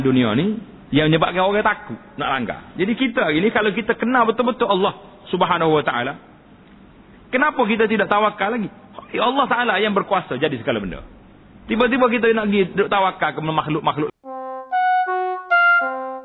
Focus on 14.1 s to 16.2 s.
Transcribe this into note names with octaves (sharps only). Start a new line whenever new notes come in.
C4
F#5
F#4
F5
C4